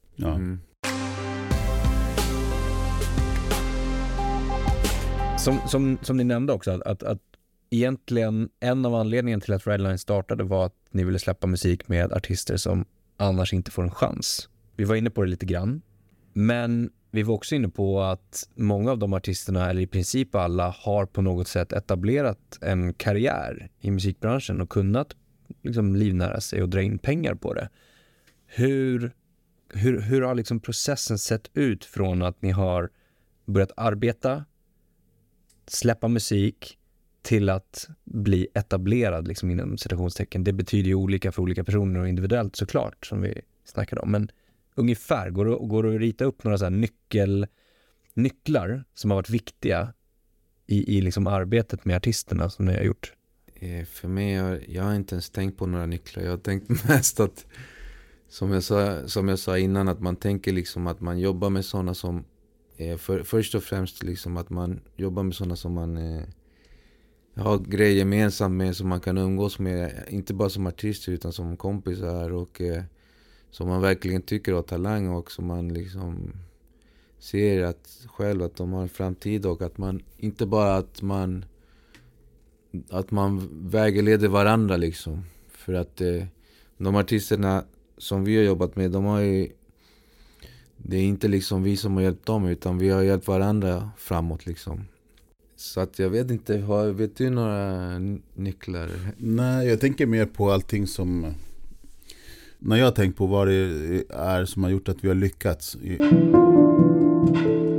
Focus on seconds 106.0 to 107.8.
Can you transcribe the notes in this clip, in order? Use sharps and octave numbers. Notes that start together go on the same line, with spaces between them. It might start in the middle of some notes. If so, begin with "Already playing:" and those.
Already playing: D4
E3
F4
D4
E3
D4
E3
A4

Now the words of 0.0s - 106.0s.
Ja. Mm. Som, som, som ni nämnde också, att, att, att egentligen en av anledningarna till att Redline startade var att ni ville släppa musik med artister som annars inte får en chans. Vi var inne på det lite grann, men vi var också inne på att många av de artisterna, eller i princip alla, har på något sätt etablerat en karriär i musikbranschen och kunnat liksom livnära sig och dra in pengar på det. Hur, hur, hur har liksom processen sett ut från att ni har börjat arbeta släppa musik till att bli etablerad liksom inom citationstecken. Det betyder ju olika för olika personer och individuellt såklart, som vi snackade om. Men ungefär, går det, går det att rita upp några så nyckel, nycklar som har varit viktiga i, i liksom arbetet med artisterna som ni har gjort? Eh, för mig, jag, jag har inte ens tänkt på några nycklar. Jag har tänkt mest att, som jag sa, som jag sa innan, att man tänker liksom att man jobbar med sådana som eh, för, först och främst liksom att man jobbar med sådana som man eh, har grejer gemensamt med, som man kan umgås med. Inte bara som artister utan som kompisar och eh, som man verkligen tycker har talang och som man liksom ser att själv att de har en framtid och att man inte bara att man att man vägleder varandra liksom. För att eh, de artisterna som vi har jobbat med, de har ju det är inte liksom vi som har hjälpt dem utan vi har hjälpt varandra framåt liksom. Så att jag vet inte, har, vet du några nycklar? Nej, jag tänker mer på allting som... När jag har tänkt på vad det är som har gjort att vi har lyckats,